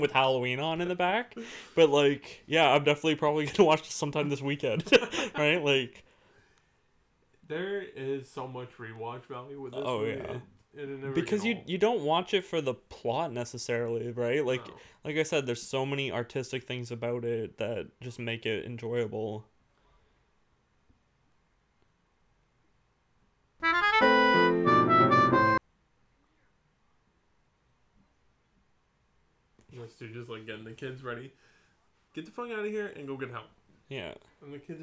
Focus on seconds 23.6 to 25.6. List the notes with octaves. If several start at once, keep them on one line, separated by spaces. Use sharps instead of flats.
E4
F4
G#4
A4
A3 C4 B4
F3 A3
G#2 B2 D5
E5
A2 C3
D5
A2 C5